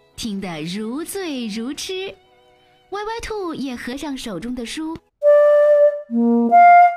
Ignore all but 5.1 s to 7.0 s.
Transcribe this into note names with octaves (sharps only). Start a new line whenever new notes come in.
D5
A#3
F5